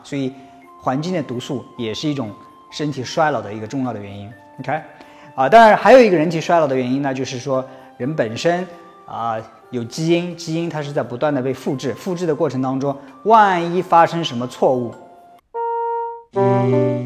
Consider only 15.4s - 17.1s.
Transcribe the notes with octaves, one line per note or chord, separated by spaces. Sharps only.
A#4
B2 G3 G4
D4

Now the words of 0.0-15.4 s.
所以环境的毒素也是一种身体衰老的一个重要的原因。OK，啊，当然还有一个人体衰老的原因呢，就是说人本身啊有基因，基因它是在不断的被复制，复制的过程当中，万一发生什么错误。